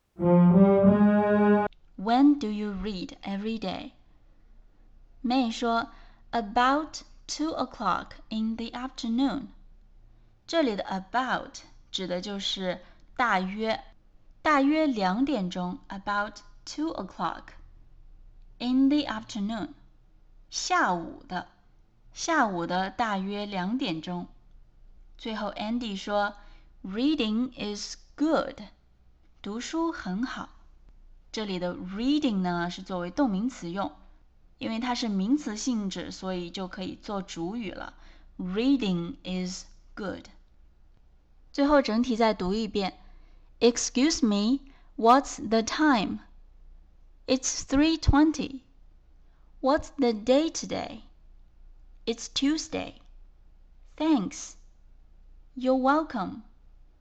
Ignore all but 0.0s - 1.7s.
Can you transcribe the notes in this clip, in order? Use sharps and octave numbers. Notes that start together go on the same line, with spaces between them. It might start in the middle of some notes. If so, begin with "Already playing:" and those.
F3
G3
G#3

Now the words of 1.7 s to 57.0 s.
When do you read every day? May 说 About two o'clock in the afternoon. 这里的 about 指的就是大约，大约两点钟。About two o'clock in the afternoon. 下午的，下午的大约两点钟。最后，Andy 说：“Reading is good，读书很好。” 这里的 reading 呢是作为动名词用，因为它是名词性质，所以就可以做主语了。Reading is good。最后整体再读一遍：“Excuse me, what's the time? It's three twenty. What's the day today? It's Tuesday. Thanks. You're welcome.